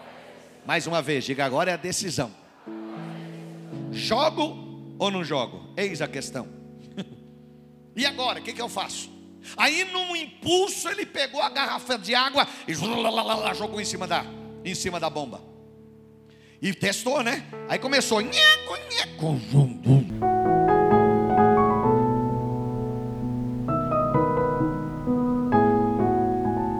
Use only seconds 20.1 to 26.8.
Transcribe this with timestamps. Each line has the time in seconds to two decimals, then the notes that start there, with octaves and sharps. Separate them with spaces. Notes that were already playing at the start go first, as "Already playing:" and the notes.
Already playing: A2
20.22 F#4 F#5
20.45 E3 F#4 F#5
20.68 G#4 G#5
20.91 A2 G#4 G#5
21.30 F#5
21.37 A2 G#4 G#5
21.57 C#6
21.70 B5
21.83 B2 A4 A5
22.29 B2
22.76 A3
23.22 B2
23.68 D#3 E5 E6
23.91 D#5 D#6
24.14 D#3 B4 B5
24.37 B4 B5
24.60 D#3
25.07 B3
25.52 A2 G#4 G#5
25.99 A2 F#4 F#5
26.45 A2 G#5
26.57 A5